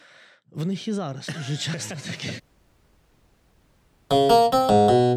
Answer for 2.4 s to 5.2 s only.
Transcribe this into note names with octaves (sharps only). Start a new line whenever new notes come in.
C#3
A#3
C4
G#2
B2